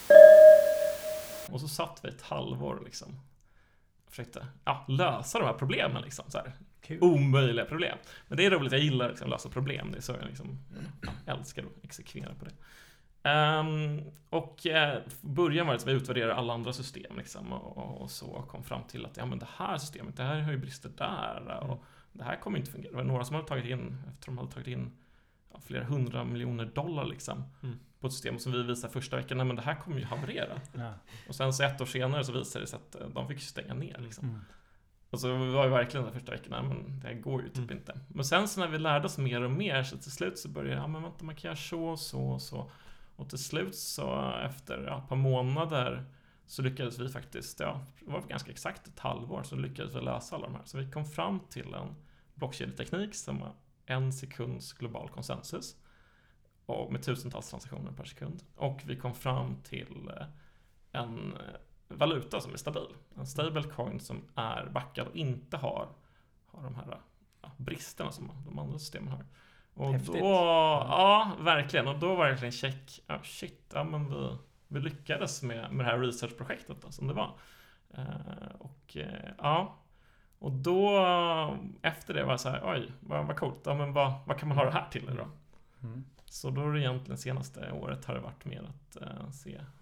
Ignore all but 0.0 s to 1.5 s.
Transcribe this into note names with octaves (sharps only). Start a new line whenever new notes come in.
D5 D#5